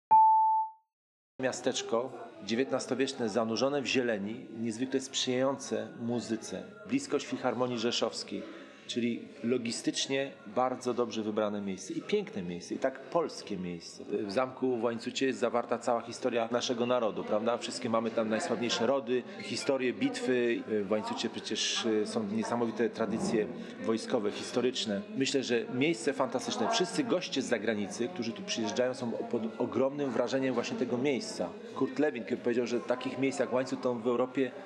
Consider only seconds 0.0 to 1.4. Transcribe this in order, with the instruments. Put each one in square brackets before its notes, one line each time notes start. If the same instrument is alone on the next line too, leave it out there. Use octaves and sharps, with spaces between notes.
[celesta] A5